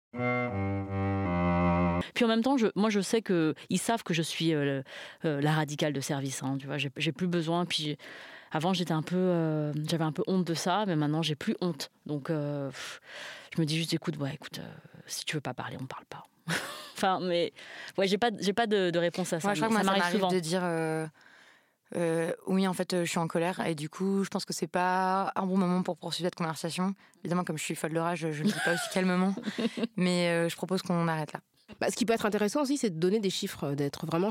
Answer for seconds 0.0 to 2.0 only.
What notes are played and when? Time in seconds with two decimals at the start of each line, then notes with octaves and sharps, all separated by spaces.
0.16 B2
0.52 G2
0.89 G2
1.25 F2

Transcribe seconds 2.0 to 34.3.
Puis en même temps, je, moi, je sais que ils savent que je suis euh, euh, la radicale de service. hein, tu vois, j'ai plus besoin. Puis avant, j'étais un peu, j'avais un peu honte de ça, mais maintenant, j'ai plus honte. Donc, pff, je me dis juste, écoute, ouais, écoute, si tu veux pas parler, on parle pas. enfin, mais ouais, j'ai pas, j'ai pas de, de réponse à ça. Moi, je crois que moi, ça m'arrive m'arrive souvent. de dire euh, oui, en fait, euh, je suis en colère et du coup, je pense que c'est pas un bon moment pour poursuivre cette conversation. Évidemment, comme je suis folle de rage, je ne le dis pas aussi calmement, mais euh, je propose qu'on arrête là. Bah, ce qui peut être intéressant aussi, c'est de donner des chiffres, euh, d'être vraiment